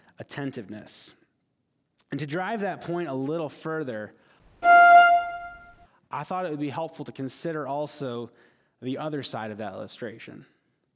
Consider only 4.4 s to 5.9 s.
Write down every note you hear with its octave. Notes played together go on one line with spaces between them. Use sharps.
F5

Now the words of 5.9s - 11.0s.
I thought it would be helpful to consider also the other side of that illustration.